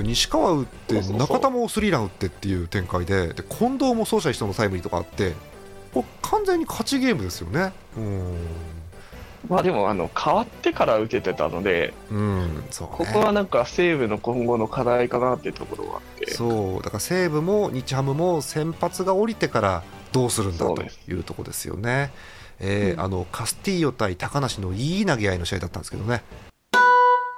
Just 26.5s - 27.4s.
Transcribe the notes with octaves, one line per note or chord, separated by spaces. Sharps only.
B4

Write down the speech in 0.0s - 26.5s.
西川打ってそうそうそう。中田もスリーラン打ってっていう展開で。で近藤も走者一緒のタイムリーとかあってこれ完全に勝ちゲームですよね。うん。まあでもあの変わってから打ててたのでうんそうね。ここはなんか西武の今後の課題かなっていうところがあって。そうだから西武も日ハムも先発が降りてからどうするんだというところですよね。えーうん。あのカスティーヨ対高梨のいい投げ合いの試合だったんですけどね。